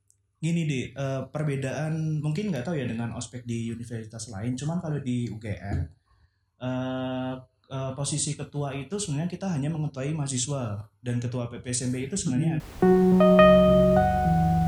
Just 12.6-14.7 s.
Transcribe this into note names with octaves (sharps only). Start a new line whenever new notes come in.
F#3 F#4
F#3
D#5
C#2 D#5
C#2
F#2 F#5
E3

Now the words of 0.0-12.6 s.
gini deh, eh, perbedaan mungkin nggak tahu ya dengan ospek di universitas lain, cuman kalau di UGM eh, eh, posisi ketua itu sebenarnya kita hanya mengetuai mahasiswa dan ketua PPSMB itu sebenarnya Hmm.